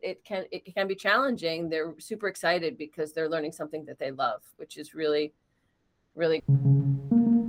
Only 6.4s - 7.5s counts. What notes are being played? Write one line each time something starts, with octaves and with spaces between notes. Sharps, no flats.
C#3
C#3
A#3
A#3